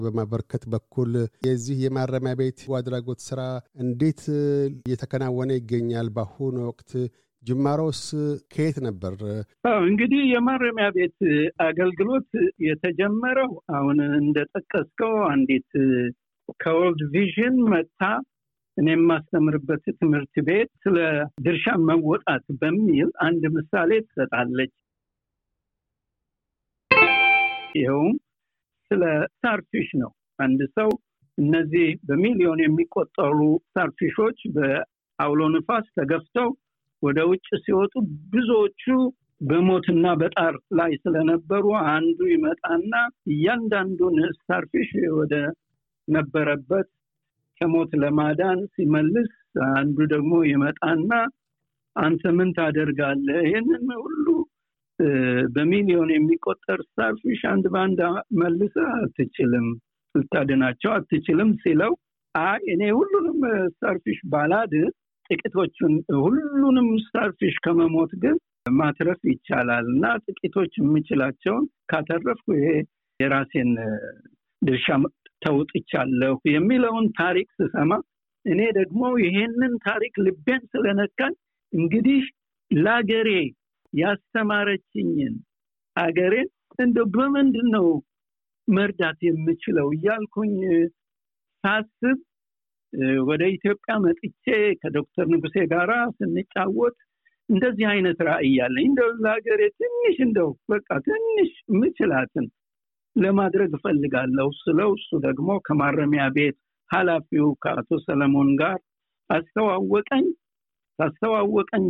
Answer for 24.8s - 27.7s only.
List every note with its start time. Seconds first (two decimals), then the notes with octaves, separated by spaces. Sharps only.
26.92 C5
26.97 A4
27.02 F4
27.07 G5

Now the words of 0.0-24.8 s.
በማበርከት በኩል የዚህ የማረሚያ ቤት አድራጎት ስራ እንዴት እየተከናወነ ይገኛል? በአሁኑ ወቅት ጅማሮስ ከየት ነበር? እንግዲህ የማረሚያ ቤት አገልግሎት የተጀመረው አሁን እንደጠቀስከው አንዲት ከ World Vision መጥታ እኔ የማስተምርበት ትምህርት ቤት ስለ ድርሻ መወጣት በሚል አንድ ምሳሌ ትሰጣለች።